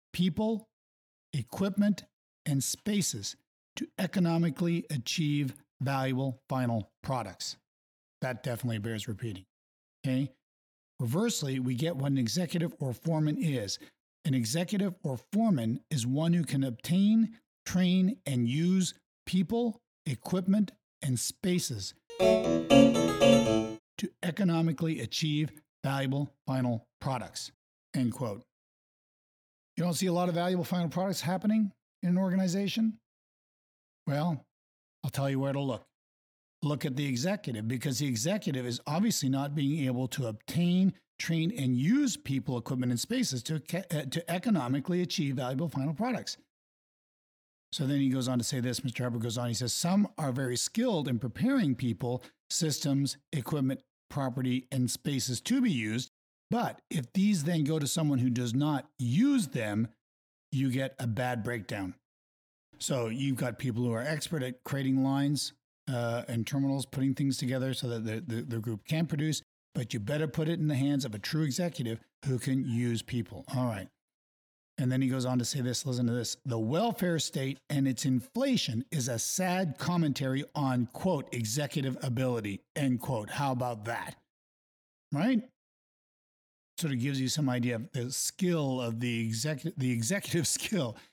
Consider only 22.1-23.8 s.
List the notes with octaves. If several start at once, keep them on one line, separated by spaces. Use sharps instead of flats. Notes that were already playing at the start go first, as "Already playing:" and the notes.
Already playing: A#4
F#3 A3
E2
C#3 F3 A#3 C#4
E2 A4
G#4
C#3 F3 A#3 C#4
A4
A2